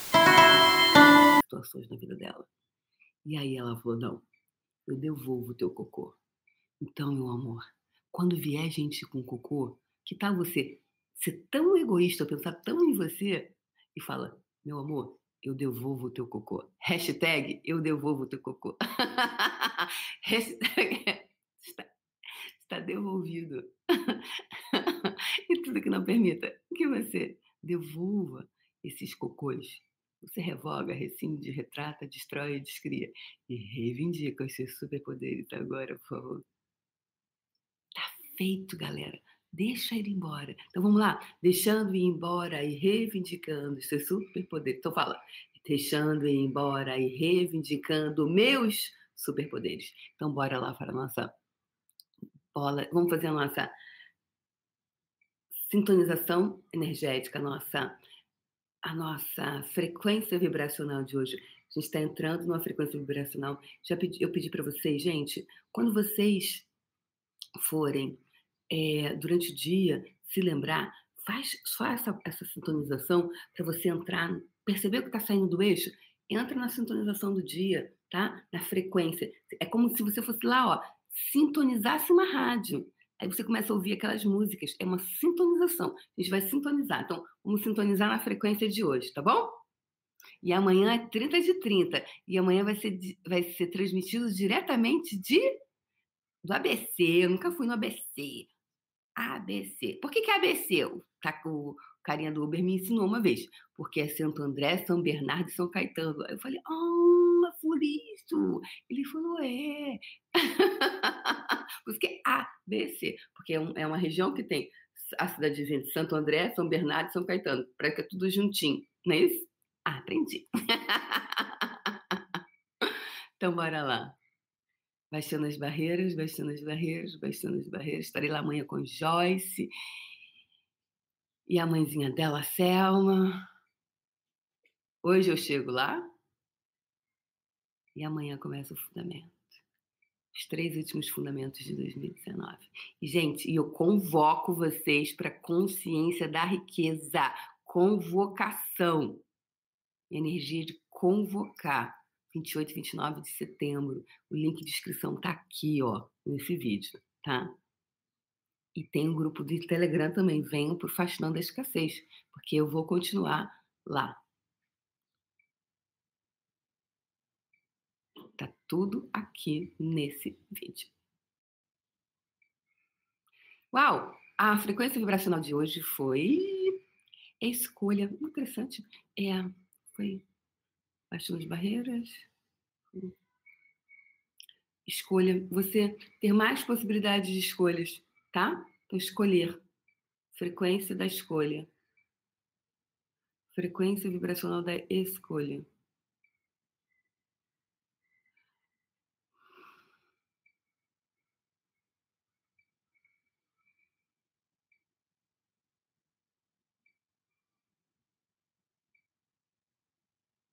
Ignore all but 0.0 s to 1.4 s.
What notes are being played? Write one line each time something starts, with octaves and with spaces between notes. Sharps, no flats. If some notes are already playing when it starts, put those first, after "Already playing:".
E4 C6
F#4
E4
D4 B5